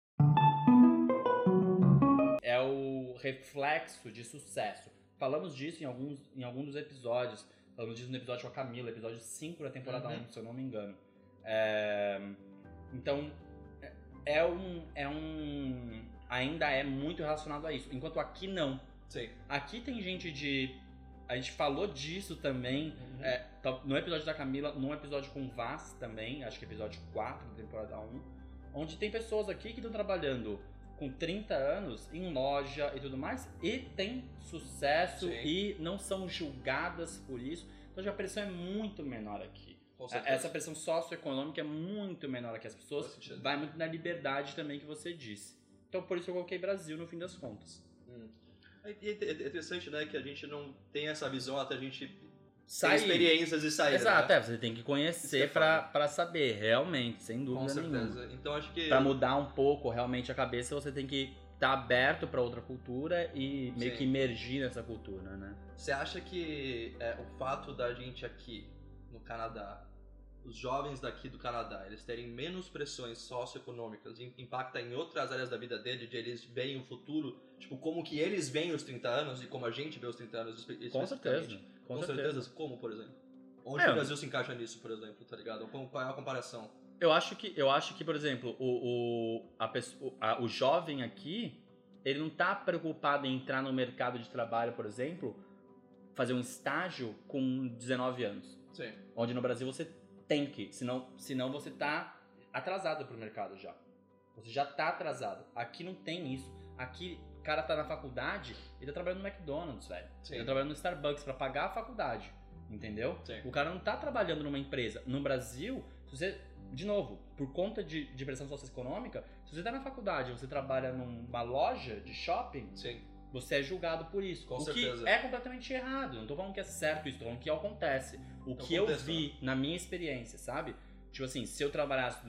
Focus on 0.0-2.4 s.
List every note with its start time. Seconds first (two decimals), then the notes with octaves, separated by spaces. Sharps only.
0.20 D3
0.37 A5
0.67 B3
0.83 E4
1.09 C5
1.26 B4
1.46 F#3
1.62 F#3
1.82 C#2
2.02 C#4
2.19 D#5